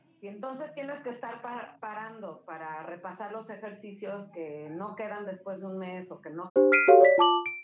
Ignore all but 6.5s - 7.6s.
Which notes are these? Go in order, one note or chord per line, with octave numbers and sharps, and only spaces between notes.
D4 G4 C5
F6 B6 C7 D7 D#7
F#4 G4 A4 C#5 F5
C#5 D5 B6
F4 A5 D6 F#7
D7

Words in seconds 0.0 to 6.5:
y entonces tienes que estar parando para repasar los ejercicios que no quedan después de un mes o que no